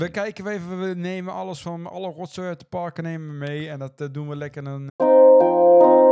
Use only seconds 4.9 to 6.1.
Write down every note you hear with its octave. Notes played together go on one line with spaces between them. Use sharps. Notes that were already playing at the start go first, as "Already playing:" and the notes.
C4 D#4 G5
F3 G5
C4 D#4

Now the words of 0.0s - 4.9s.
we kijken wel even. We nemen alles van alle rotzooi uit de parken nemen we mee. En dat eh, doen we lekker een...